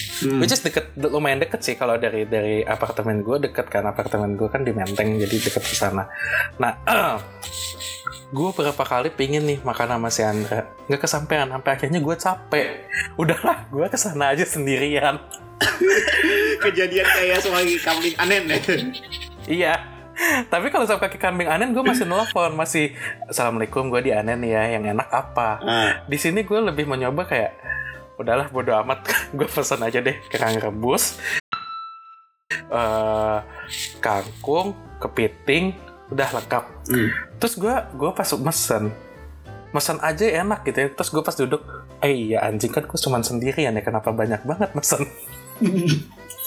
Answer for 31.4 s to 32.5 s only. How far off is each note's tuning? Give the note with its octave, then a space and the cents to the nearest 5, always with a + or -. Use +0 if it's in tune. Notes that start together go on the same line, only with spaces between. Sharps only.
E6 +10